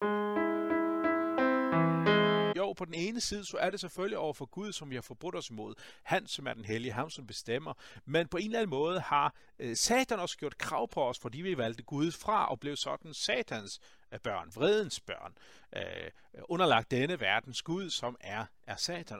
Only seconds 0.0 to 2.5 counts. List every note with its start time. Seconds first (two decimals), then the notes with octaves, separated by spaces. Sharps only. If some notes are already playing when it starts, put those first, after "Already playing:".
0.02 G#3
0.36 E4
0.70 E4
1.04 E4
1.38 C4
1.72 E3
2.06 G#3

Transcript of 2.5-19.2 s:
Jo, på den ene side, så er det selvfølgelig over for Gud, som vi har forbrudt os imod. Han, som er den hellige, ham, som bestemmer. Men på en eller anden måde har øh, Satan også gjort krav på os, fordi vi valgte Gud fra og blev sådan Satans øh, børn, vredens børn, øh, underlagt denne verdens Gud, som er, er Satan.